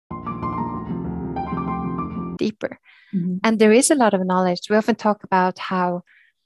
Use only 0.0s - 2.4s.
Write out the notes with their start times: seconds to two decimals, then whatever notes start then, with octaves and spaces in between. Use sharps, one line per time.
0.10 A#1 C6
0.26 A#2 F3 D6
0.42 A#1 C6
0.52 C6
0.58 A#2 F3 A#5
0.73 D2
0.89 C3 F3
1.04 D2
1.20 C3 F3
1.36 D2 G5
1.46 C6
1.52 C3 F3
1.57 D6
1.67 D2 C6
1.83 C3 F3
1.98 F1 D6
2.16 C3 F3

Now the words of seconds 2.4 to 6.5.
deeper. Mm-hmm. And there is a lot of knowledge. We often talk about how